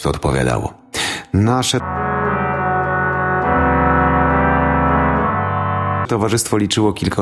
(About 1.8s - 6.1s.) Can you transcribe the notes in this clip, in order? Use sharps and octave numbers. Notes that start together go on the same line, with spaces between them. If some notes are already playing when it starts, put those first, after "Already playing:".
Already playing: E2 C#3 F#3
G#3 G#4
G3 G4
F#3 F#4
F#3 F#4
F#3 F#4
D2 C#3 E3 F#3 A3 C4 F#4
G3 G4
G#3 G#4
G2 D3 F#3 A3 A4